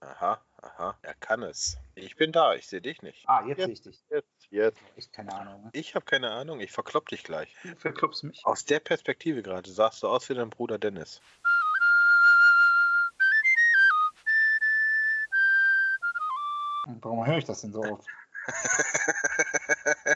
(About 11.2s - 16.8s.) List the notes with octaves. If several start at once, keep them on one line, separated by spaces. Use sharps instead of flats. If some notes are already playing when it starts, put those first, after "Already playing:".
F6
D#6
G6
F6
G6
A6
C7
A#6
G6
D#6
A6
A6
G6
F6
F6
D#6
C6
D6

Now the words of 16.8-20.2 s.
Warum höre ich das denn so oft?